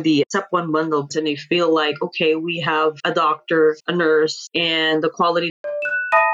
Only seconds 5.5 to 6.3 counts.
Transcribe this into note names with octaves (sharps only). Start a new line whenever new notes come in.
D5
F#6 E7
E5 A5 B5 D#6 A#6 D#7